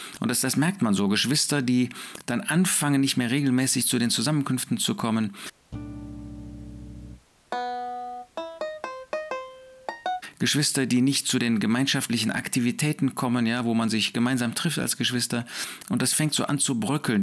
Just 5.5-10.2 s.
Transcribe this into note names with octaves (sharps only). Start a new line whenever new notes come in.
B1 A2 D4
B3
E4
D#5
C5
D#5
C5
A#5
F#5